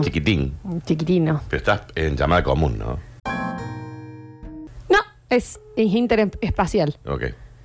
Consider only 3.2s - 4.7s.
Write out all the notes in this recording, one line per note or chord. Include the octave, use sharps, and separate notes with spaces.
B1 A#2 F3 A3 C4 G5 G#6
G#2 B2 A#4
D#4 E4